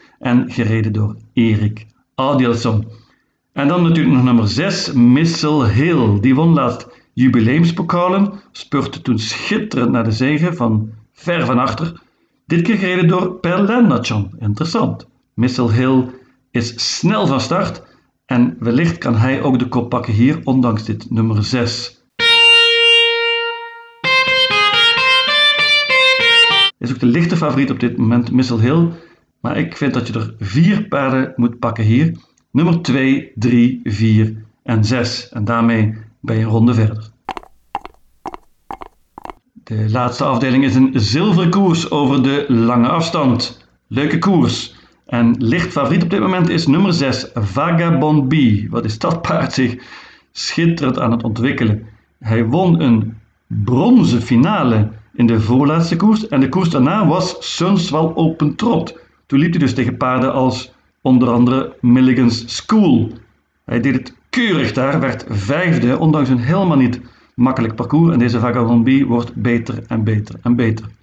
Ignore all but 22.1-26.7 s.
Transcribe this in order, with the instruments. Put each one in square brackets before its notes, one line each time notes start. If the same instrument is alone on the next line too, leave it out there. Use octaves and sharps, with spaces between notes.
[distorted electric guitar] A#4
C5
C5
G#4
A#4
C5
D5
D5
C5
A#4
G4